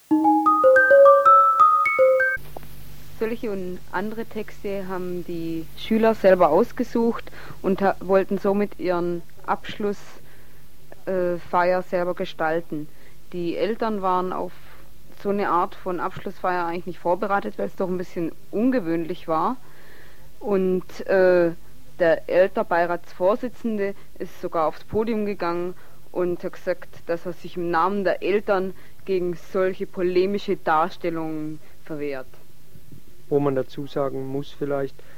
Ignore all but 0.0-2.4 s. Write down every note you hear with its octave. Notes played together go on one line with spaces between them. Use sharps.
D#4
G#5
D#6
C5
G6
C#5
D6
E6
D#6
C#7
C5
G6